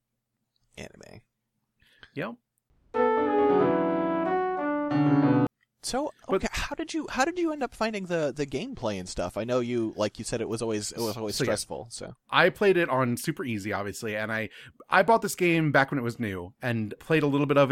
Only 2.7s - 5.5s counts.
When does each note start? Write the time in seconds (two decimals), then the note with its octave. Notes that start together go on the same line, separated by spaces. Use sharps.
2.94 B3 A4
3.17 D4
3.27 G#4
3.38 C#4
3.49 F#3
3.59 E3 E4
4.25 F#4
4.57 D4
4.90 D3 C#4
5.06 C#3
5.22 B2